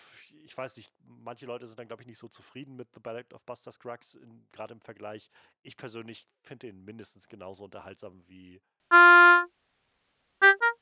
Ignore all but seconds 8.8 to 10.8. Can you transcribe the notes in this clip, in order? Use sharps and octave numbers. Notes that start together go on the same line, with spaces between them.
F4
G4
A#4